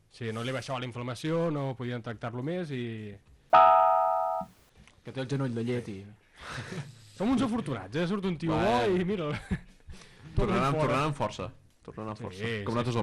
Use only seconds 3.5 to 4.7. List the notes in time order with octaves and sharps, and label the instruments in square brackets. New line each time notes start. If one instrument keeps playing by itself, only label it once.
[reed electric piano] E5 F#5 G#5 A#5 D#6 E6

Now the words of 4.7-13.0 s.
Que té el genoll de llet i... Som uns afortunats, eh? Surt un tio bo i mira... Tornant, fora. tornant amb força. Tornant amb Sí, força. sí, Com nosaltres sí.